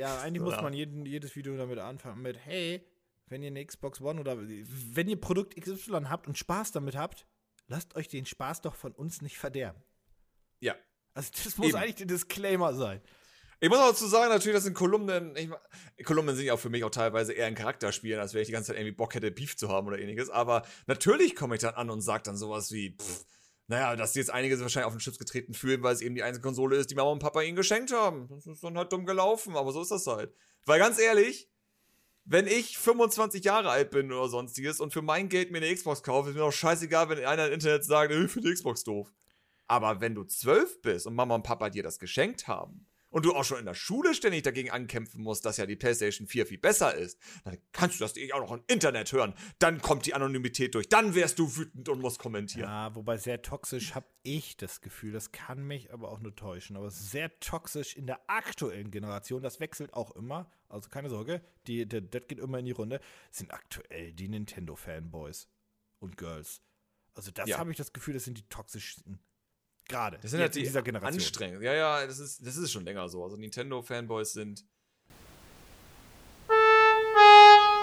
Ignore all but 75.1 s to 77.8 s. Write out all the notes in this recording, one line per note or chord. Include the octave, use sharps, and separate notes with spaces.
A4
G#4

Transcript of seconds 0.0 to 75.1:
Ja, eigentlich muss man jeden, jedes Video damit anfangen mit, hey, wenn ihr eine Xbox One oder wenn ihr Produkt XY habt und Spaß damit habt, lasst euch den Spaß doch von uns nicht verderben. Ja. Also das muss Eben. eigentlich der Disclaimer sein. Ich muss auch dazu sagen, natürlich, das sind Kolumnen, ich, Kolumnen sind ja auch für mich auch teilweise eher ein Charakterspiel, als wenn ich die ganze Zeit irgendwie Bock hätte, Beef zu haben oder ähnliches. Aber natürlich komme ich dann an und sag dann sowas wie, pff, naja, dass jetzt einige sich wahrscheinlich auf den Schlips getreten fühlen, weil es eben die einzige Konsole ist, die Mama und Papa ihnen geschenkt haben. Das ist dann halt dumm gelaufen, aber so ist das halt. Weil ganz ehrlich, wenn ich 25 Jahre alt bin oder sonstiges und für mein Geld mir eine Xbox kaufe, ist mir doch scheißegal, wenn einer im Internet sagt, äh, ich finde die Xbox doof. Aber wenn du zwölf bist und Mama und Papa dir das geschenkt haben und du auch schon in der Schule ständig dagegen ankämpfen musst, dass ja die PlayStation 4 viel besser ist, dann kannst du das auch noch im Internet hören. Dann kommt die Anonymität durch. Dann wärst du wütend und musst kommentieren. Ja, wobei sehr toxisch habe ich das Gefühl, das kann mich aber auch nur täuschen, aber sehr toxisch in der aktuellen Generation, das wechselt auch immer, also keine Sorge, die, die, das geht immer in die Runde, sind aktuell die Nintendo-Fanboys und Girls. Also das Ja. habe ich das Gefühl, das sind die toxischsten. Gerade Das sind jetzt halt die dieser Generation. anstrengend. Ja, ja, das ist, das ist schon länger so. Also Nintendo-Fanboys sind.